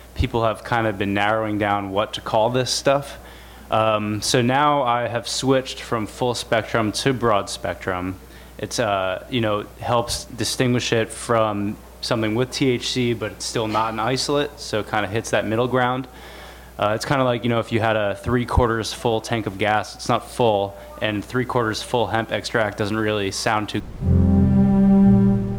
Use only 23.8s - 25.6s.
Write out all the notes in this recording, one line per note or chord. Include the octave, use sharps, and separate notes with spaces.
F1 F2 C3 G3
A#1 A#2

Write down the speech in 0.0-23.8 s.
people have kind of been narrowing down what to call this stuff. Um, so now I have switched from full spectrum to broad spectrum. It's uh, you know helps distinguish it from something with THC, but it's still not an isolate, so it kind of hits that middle ground. Uh, it's kind of like you know if you had a three quarters full tank of gas, it's not full, and three quarters full hemp extract doesn't really sound too